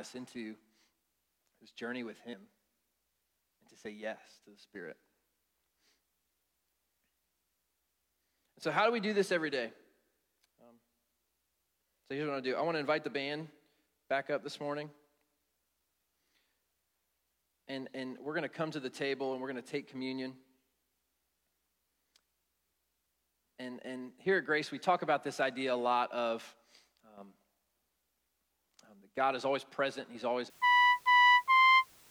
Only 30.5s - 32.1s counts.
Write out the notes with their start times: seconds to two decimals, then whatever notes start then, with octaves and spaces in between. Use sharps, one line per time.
30.63 B5
31.07 B5
31.49 C6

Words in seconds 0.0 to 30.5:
us into this journey with Him and to say yes to the Spirit. So, how do we do this every day? Um, so, here's what I want to do I want to invite the band back up this morning. And, and we're going to come to the table and we're going to take communion. And, and here at Grace, we talk about this idea a lot of God is always present, He's always